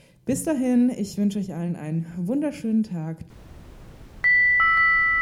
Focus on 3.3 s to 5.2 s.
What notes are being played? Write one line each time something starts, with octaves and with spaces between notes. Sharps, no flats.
B6
E6
B6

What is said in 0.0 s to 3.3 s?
bis dahin, ich wünsche euch allen einen wunderschönen Tag.